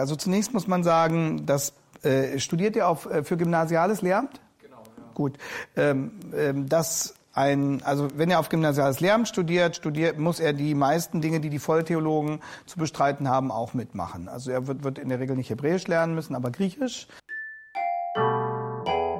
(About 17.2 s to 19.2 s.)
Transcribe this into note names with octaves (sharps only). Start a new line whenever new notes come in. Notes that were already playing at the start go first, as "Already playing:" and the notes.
A6
F5 G5
B2 G3 A3 A4
E2 G#4 G5 B5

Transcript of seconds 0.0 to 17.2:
Also zunächst muss man sagen, dass äh, studiert ihr auf äh, für gymnasiales Lehramt? Genau, ja. Gut, ähm, ähm, das ein, also wenn er auf gymnasiales Lehramt studiert, studiert, muss er die meisten Dinge, die die Volltheologen zu bestreiten haben, auch mitmachen. Also er wird, wird in der Regel nicht Hebräisch lernen müssen, aber Griechisch.